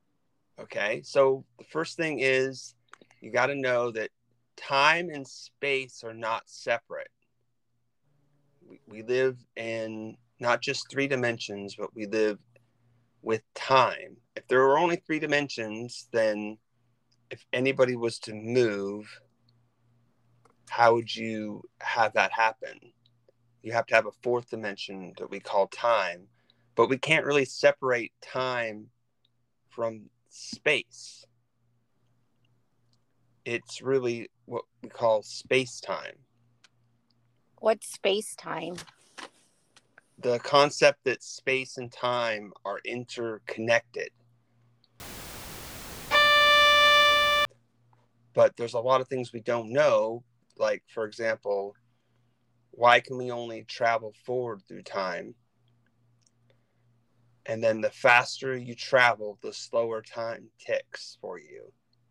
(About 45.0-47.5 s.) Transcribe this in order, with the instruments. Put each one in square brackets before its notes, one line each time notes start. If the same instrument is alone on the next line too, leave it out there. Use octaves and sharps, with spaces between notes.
[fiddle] D5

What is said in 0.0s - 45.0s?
Okay, so the first thing is you got to know that time and space are not separate. We, we live in not just three dimensions, but we live with time. If there were only three dimensions, then if anybody was to move, how would you have that happen? You have to have a fourth dimension that we call time, but we can't really separate time from space. It's really what we call space time. What's space time? The concept that space and time are interconnected.